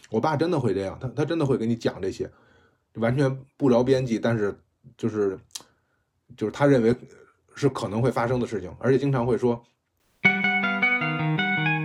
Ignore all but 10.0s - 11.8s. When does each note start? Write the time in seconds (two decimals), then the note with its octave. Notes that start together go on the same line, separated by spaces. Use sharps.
10.25 G3 F#5
10.44 G3 F#5
10.63 B3 F5
10.82 B3 F#5
11.01 D#3 F5
11.19 D#3
11.38 G3 F#5
11.57 D#3
11.66 G#5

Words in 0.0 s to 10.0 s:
我爸真的会这样，他他真的会给你讲这些，完全不着边际，但是就是就是他认为是可能会发生的事情，而且经常会说